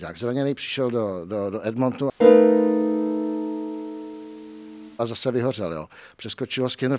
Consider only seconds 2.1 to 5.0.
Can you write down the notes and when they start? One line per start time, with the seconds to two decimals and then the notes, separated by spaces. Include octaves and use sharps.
2.20 A3 D#4 A#4 B4 F5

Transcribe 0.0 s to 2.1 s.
nějak zraněný, přišel do, do, do Edmontonu